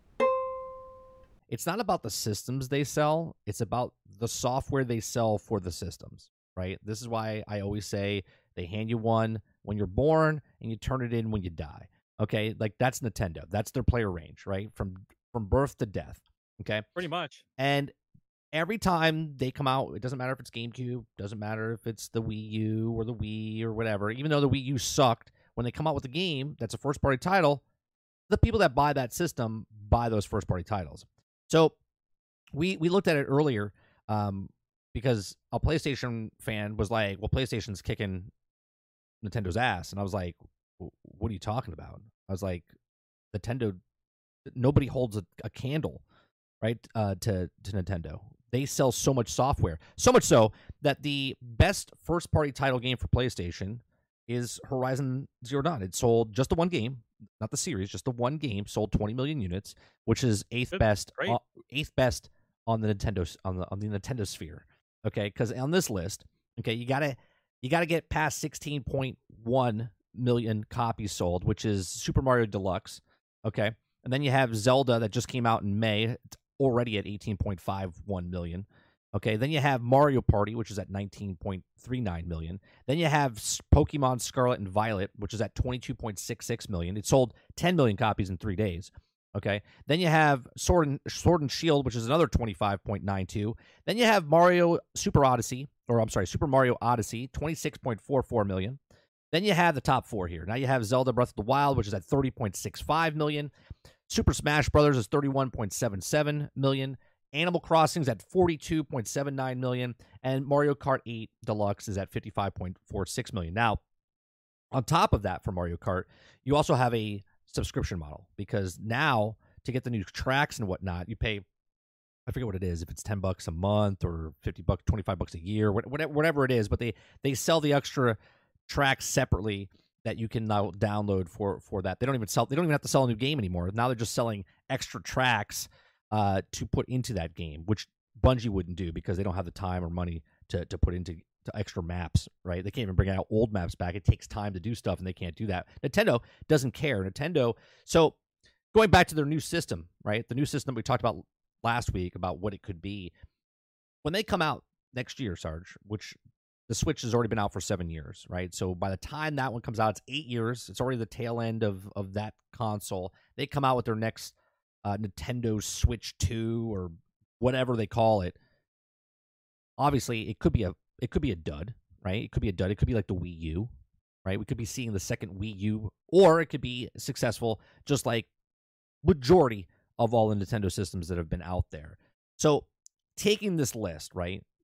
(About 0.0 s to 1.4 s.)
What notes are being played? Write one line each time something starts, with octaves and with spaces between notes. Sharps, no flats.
C5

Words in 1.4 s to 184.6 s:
It's not about the systems they sell, it's about the software they sell for the systems, right? This is why I always say they hand you one when you're born and you turn it in when you die. Okay? Like that's Nintendo. That's their player range, right? From from birth to death. Okay? Pretty much. And every time they come out, it doesn't matter if it's GameCube, doesn't matter if it's the Wii U or the Wii or whatever, even though the Wii U sucked, when they come out with a game that's a first party title, the people that buy that system buy those first party titles. So we we looked at it earlier um, because a PlayStation fan was like, "Well, PlayStation's kicking Nintendo's ass," and I was like, "What are you talking about?" I was like, "Nintendo, nobody holds a, a candle, right, uh, to to Nintendo. They sell so much software, so much so that the best first party title game for PlayStation." is Horizon Zero Dawn. It sold just the one game, not the series, just the one game. Sold 20 million units, which is eighth Good. best, uh, eighth best on the Nintendo on the on the Nintendo sphere. Okay, because on this list, okay, you gotta you gotta get past 16.1 million copies sold, which is Super Mario Deluxe. Okay, and then you have Zelda that just came out in May, it's already at 18.51 million. Okay, then you have Mario Party, which is at 19.39 million. Then you have Pokemon Scarlet and Violet, which is at 22.66 million. It sold 10 million copies in three days. Okay, then you have Sword and Sword and Shield, which is another 25.92. Then you have Mario Super Odyssey, or I'm sorry, Super Mario Odyssey, 26.44 million. Then you have the top four here. Now you have Zelda Breath of the Wild, which is at 30.65 million. Super Smash Brothers is 31.77 million. Animal Crossing's at 42.79 million, and Mario Kart 8 Deluxe is at 55.46 million. Now, on top of that, for Mario Kart, you also have a subscription model because now to get the new tracks and whatnot, you pay. I forget what it is. If it's ten bucks a month or fifty bucks, twenty five bucks a year, whatever, whatever it is. But they they sell the extra tracks separately that you can now download for for that. They don't even sell. They don't even have to sell a new game anymore. Now they're just selling extra tracks uh, to put into that game, which Bungie wouldn't do because they don't have the time or money to to put into to extra maps. Right? They can't even bring out old maps back. It takes time to do stuff, and they can't do that. Nintendo doesn't care. Nintendo. So going back to their new system, right? The new system we talked about last week about what it could be when they come out next year, Sarge, which the Switch has already been out for seven years, right? So by the time that one comes out, it's eight years. It's already the tail end of of that console. They come out with their next uh, Nintendo Switch Two or whatever they call it. Obviously, it could be a it could be a dud, right? It could be a dud. It could be like the Wii U, right? We could be seeing the second Wii U, or it could be successful, just like majority of all the Nintendo systems that have been out there. So taking this list, right?